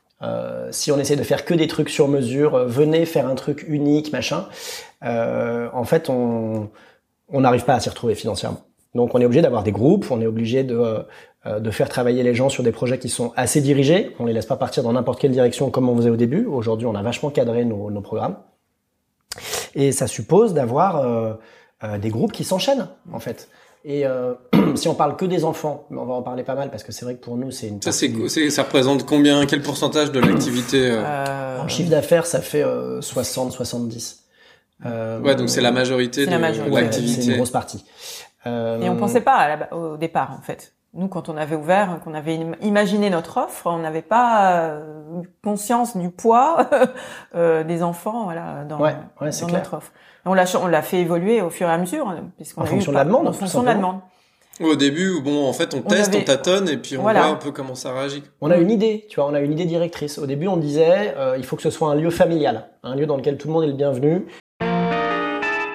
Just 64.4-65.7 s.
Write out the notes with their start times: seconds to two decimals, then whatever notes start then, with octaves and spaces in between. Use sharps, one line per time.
64.61 F3 A#3
64.91 D4 D#4 D#5
65.11 G#4
65.42 E4 A5